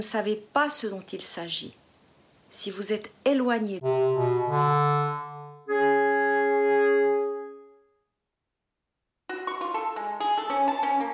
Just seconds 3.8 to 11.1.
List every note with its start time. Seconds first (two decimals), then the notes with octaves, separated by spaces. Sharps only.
3.83 C3
4.13 B2
4.46 D3
5.68 C#4 G#4
9.29 F#4
9.47 C#6
9.61 F4
9.74 A4
9.96 G#3
10.20 G#4
10.38 A4
10.50 C#4
10.68 A5
10.83 C#4
11.00 A#3